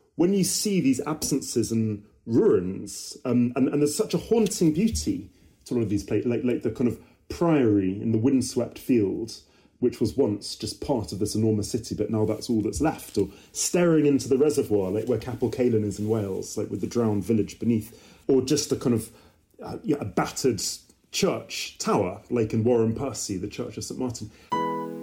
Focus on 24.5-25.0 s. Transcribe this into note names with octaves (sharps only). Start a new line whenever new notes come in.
E3 G#3 B3 B5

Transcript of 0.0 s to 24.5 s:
when you see these absences and ruins, um, and, and, there's such a haunting beauty to all of these places, like, like the kind of priory in the windswept field, which was once just part of this enormous city, but now that's all that's left, or staring into the reservoir, like where Capel Celyn is in Wales, like with the drowned village beneath, or just a kind of uh, yeah, a battered church tower, like in Wharram Percy, the Church of St Martin.